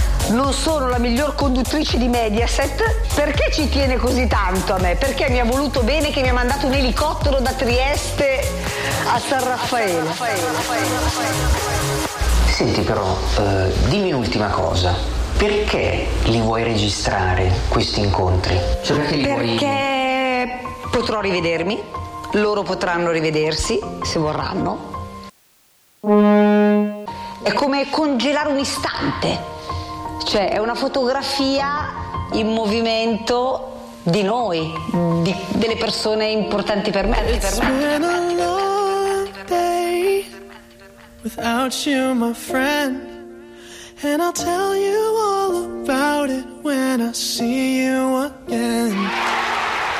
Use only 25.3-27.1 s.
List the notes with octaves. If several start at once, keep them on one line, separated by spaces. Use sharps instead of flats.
G#3